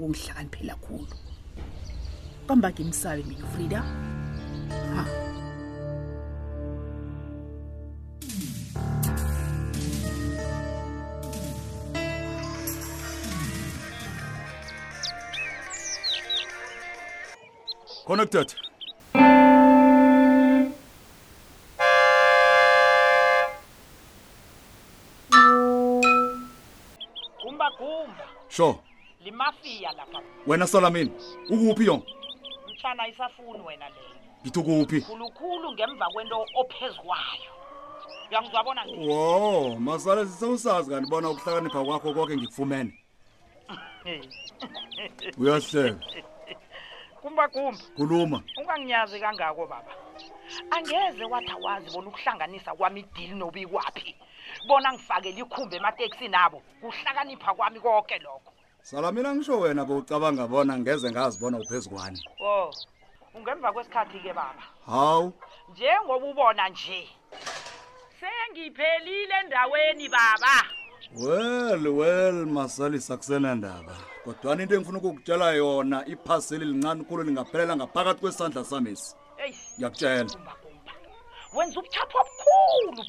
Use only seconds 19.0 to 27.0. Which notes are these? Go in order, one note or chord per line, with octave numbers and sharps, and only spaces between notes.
C4 D4
C5 D5 F5 G#5
B3 D6 E6 A6
E6 D#7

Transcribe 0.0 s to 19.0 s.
ukungihlakaniphela khulu. Kamba ngimsabe mina frida. Ha connected.